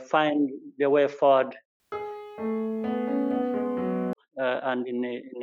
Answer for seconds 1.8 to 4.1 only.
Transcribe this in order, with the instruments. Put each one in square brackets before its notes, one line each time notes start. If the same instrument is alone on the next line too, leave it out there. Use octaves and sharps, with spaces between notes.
[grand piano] G#4
A3
B3
C#4
B3
G#3
F#3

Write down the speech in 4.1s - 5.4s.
uh, and in a, in